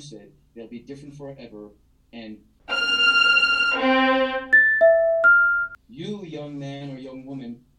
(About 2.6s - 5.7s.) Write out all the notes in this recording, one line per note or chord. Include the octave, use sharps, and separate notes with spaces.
F6
C4
A6
E5
F6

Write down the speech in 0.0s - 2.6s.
said, they'll be different forever. And